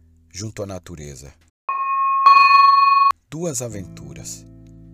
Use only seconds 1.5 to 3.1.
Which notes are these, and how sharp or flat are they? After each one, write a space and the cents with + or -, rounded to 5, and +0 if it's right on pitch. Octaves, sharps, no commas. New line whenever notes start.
C#6 -35
C#6 +0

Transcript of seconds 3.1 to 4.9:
duas aventuras.